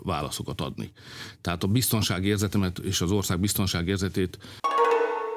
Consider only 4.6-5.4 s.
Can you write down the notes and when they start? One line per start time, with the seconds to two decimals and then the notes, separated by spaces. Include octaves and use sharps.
4.64 C#6
4.71 C#5
4.78 A#4
4.84 B4
4.91 A4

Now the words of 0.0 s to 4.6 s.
válaszokat adni. Tehát a biztonságérzetemet és az ország biztonságérzetét